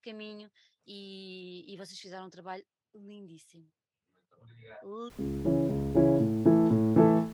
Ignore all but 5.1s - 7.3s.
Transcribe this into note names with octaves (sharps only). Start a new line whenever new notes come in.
C#2
C#3 E3 C#4 E4
C#2
C#3 E3 C#4 E4
A2
E3 A3 E4 A4
A2
E3 A3 E4 A4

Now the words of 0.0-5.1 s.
caminho e, e vocês fizeram um trabalho lindíssimo, obrigado.